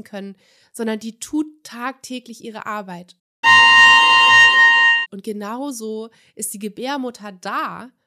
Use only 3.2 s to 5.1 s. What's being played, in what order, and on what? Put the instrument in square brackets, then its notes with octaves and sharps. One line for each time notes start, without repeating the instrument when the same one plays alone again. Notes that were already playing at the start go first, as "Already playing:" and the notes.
[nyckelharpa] A#5 C6